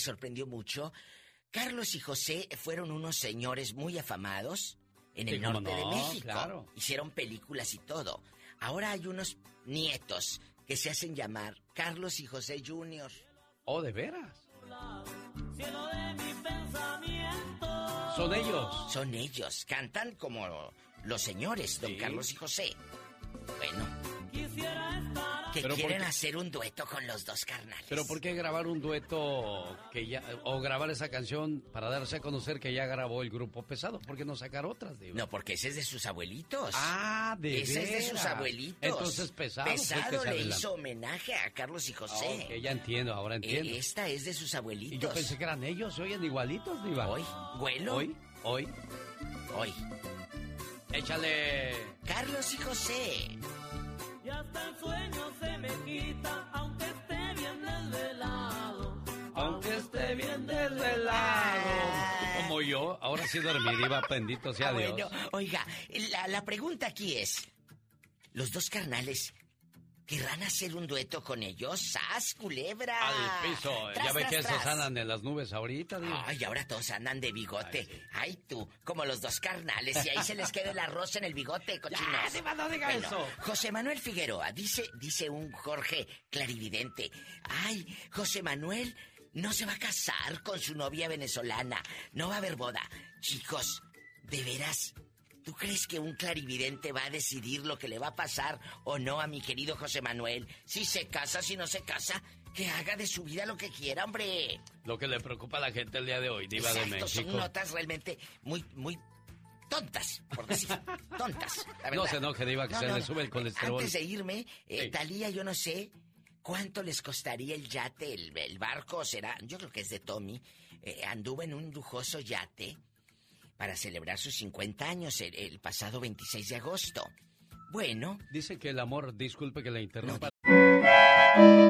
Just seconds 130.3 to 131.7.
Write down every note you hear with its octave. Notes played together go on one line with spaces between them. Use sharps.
F#3 C#4 B4
C#5 E5 F5 G5 G#5 B5
G#3 E4 D5 D#5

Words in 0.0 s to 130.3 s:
sorprendió mucho. Carlos y José fueron unos señores muy afamados en el norte de México. Hicieron películas y todo. Ahora hay unos nietos que se hacen llamar Carlos y José Jr. Oh, de veras. Son ellos. Son ellos. Cantan como los señores, don Carlos y José. Bueno. Que quieren hacer un dueto con los dos carnales. Pero ¿por qué grabar un dueto que ya o grabar esa canción para darse a conocer que ya grabó el grupo Pesado? ¿Por qué no sacar otras, No, porque ese es de sus abuelitos. Ah, de Ese es de sus abuelitos. Entonces Pesado. Pesado le hizo homenaje a Carlos y José. Que ya entiendo, ahora entiendo. esta es de sus abuelitos. Y yo pensé que eran ellos, oyen igualitos, Diva. Hoy, bueno. Hoy, hoy. Hoy. Échale. Carlos y José. Y hasta el sueño se me quita, aunque esté bien desvelado. Aunque esté bien desvelado. Como yo, ahora sí dormí, diva, bendito sea ah, Dios. Bueno, oiga, la, la pregunta aquí es: ¿los dos carnales ¿Querrán hacer un dueto con ellos? ¡Sas, culebra! Al piso. ya ve que esos andan en las nubes ahorita. Digo. Ay, ahora todos andan de bigote. Ay, tú, como los dos carnales. Y ahí se les queda el arroz en el bigote, cochinos. Ya, no diga eso. José Manuel Figueroa, dice, dice un Jorge clarividente. Ay, José Manuel no se va a casar con su novia venezolana. No va a haber boda. Chicos, de veras, ¿Tú crees que un clarividente va a decidir lo que le va a pasar o no a mi querido José Manuel? Si se casa, si no se casa, que haga de su vida lo que quiera, hombre. Lo que le preocupa a la gente el día de hoy, Diva de México. Son notas realmente muy, muy tontas, por decir, tontas. No se enoje, Diva, que se le sube el colesterol. Antes de irme, eh, Talía, yo no sé cuánto les costaría el yate, el, barco, será, yo creo que es de Tommy. Eh, anduvo en un lujoso yate para celebrar sus 50 años el, pasado 26 de agosto. Bueno. Dice que el amor, disculpe que la interrumpa,